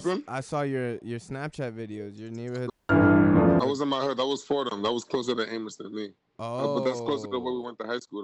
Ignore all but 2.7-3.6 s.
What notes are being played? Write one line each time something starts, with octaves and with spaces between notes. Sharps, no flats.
A1 G2 E3 A3 F6
E2 C#3 F3 A3 D4